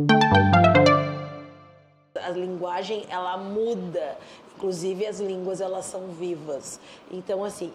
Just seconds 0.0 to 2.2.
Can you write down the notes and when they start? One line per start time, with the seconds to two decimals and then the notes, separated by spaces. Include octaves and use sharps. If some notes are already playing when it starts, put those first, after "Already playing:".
Already playing: D3
0.09 A3 G5
0.21 A5
0.31 G2 G5
0.53 F3 F5
0.64 E5
0.74 D3 C5
0.86 D5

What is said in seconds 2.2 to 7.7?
A linguagem, ela muda. Inclusive as línguas elas são vivas. Então assim,